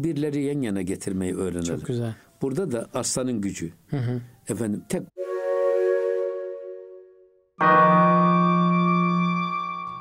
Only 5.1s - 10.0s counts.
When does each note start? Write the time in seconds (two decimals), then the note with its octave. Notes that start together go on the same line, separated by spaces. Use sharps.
5.18 F#4 A#4 C#5
7.61 D#3 F3 B4 D#5 C#6 D6